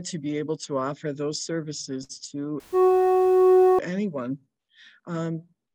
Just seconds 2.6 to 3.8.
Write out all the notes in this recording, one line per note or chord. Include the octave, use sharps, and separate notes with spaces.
F#4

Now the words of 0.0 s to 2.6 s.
to be able to offer those services to